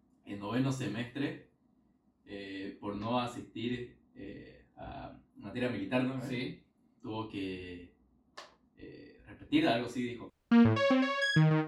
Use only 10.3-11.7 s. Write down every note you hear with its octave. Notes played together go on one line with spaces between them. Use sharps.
A#3
A2
C#5
C4
C#5
G#6
D#3
D#3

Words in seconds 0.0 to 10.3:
en noveno semestre, eh, por no asistir eh, a materia militar, ¿no? Sí. Tuvo que eh, repetir algo así, dijo.